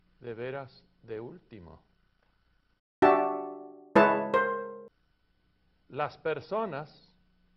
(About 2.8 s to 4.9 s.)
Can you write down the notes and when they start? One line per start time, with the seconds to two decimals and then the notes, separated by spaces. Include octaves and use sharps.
3.02 D4 F#4 G4 E5 A5
3.96 G#3 E4 B4 C#5 A5
4.34 A#4 C5